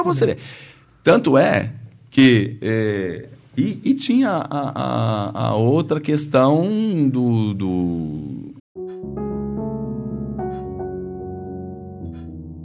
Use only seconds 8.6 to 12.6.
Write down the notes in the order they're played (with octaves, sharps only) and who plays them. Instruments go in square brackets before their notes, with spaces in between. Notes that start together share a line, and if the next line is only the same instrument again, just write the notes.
[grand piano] F#3 F#4
C#2
G#3 G#4
C#2
C#2 A3 A4
B2
C#2
F#3 F#4 F#5
F#2
F#4 F#5
F#3
F#2
F#2
F#2
E2
D#3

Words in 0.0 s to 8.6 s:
você ver. Tanto é que. É, e, e, tinha a, a, a, outra questão do, do.